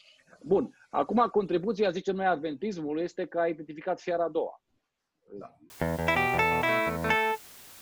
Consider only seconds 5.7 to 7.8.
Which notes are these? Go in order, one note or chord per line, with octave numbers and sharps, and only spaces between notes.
E2
E2
E4
B2 G4
E2
A4
B2
E4
A3
E2
A3
A4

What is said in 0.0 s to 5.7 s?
Bun. Acum, contribuția, zicem noi, adventismului este că a identificat fiara a doua. Da.